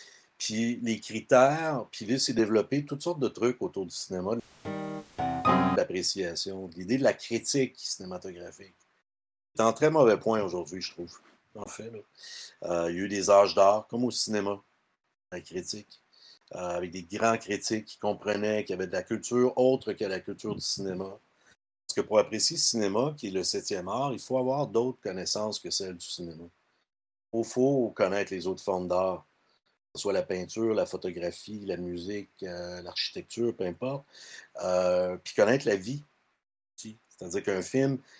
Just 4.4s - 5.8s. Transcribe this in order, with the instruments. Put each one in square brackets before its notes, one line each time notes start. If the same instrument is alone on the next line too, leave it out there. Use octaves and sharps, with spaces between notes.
[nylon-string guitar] D#3 G3
E2 C3 F#5
[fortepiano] F#2 C4 D#6 [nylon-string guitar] C3 G3 C#4